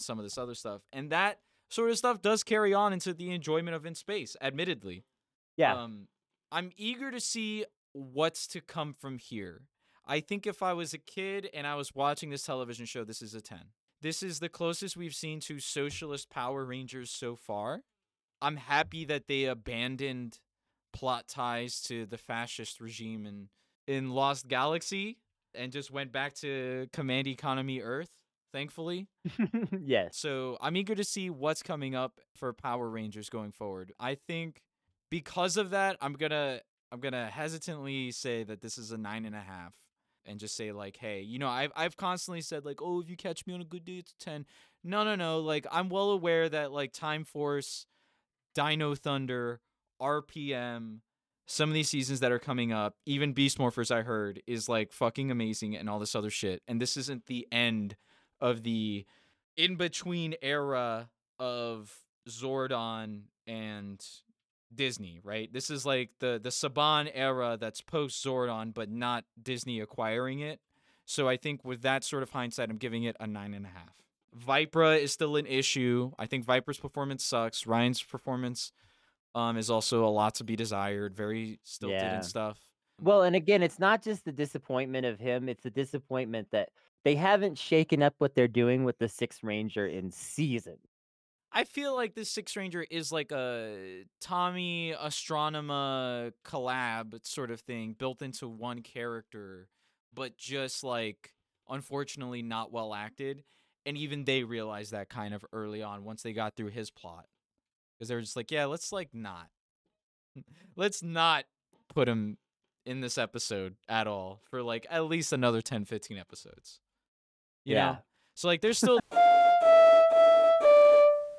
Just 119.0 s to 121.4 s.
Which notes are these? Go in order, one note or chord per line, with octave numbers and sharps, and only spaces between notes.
F5
E5
E5
D5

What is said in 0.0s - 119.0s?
some of this other stuff. And that sort of stuff does carry on into the enjoyment of In Space, admittedly. Yeah. Um, I'm eager to see what's to come from here. I think if I was a kid and I was watching this television show, this is a 10. This is the closest we've seen to socialist Power Rangers so far. I'm happy that they abandoned plot ties to the fascist regime in, in Lost Galaxy and just went back to Command Economy Earth, thankfully. yes. So I'm eager to see what's coming up for Power Rangers going forward. I think because of that, I'm gonna I'm gonna hesitantly say that this is a nine and a half and just say like, hey, you know, I've I've constantly said like, oh, if you catch me on a good day, it's ten. No, no, no. Like I'm well aware that like Time Force, Dino Thunder, RPM, some of these seasons that are coming up, even Beast Morphers, I heard, is like fucking amazing and all this other shit. And this isn't the end of the in between era of Zordon and Disney, right? This is like the the Saban era that's post Zordon, but not Disney acquiring it. So I think with that sort of hindsight, I'm giving it a nine and a half. Vypra is still an issue. I think Vypra's performance sucks. Ryan's performance um is also a lot to be desired. Very stilted Yeah. and stuff. Well, and again, it's not just the disappointment of him, it's the disappointment that they haven't shaken up what they're doing with the Sixth Ranger in season. I feel like this Six Ranger is like a Tommy Astronema collab sort of thing built into one character, but just like unfortunately not well acted. And even they realized that kind of early on once they got through his plot. Because they were just like, yeah, let's like not. let's not put him in this episode at all for like at least another 10, 15 episodes. You Yeah. know? So like there's still